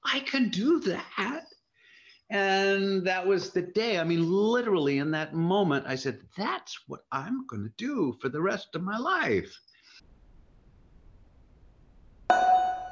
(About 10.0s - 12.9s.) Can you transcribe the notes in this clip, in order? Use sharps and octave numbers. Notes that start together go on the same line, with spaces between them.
F#5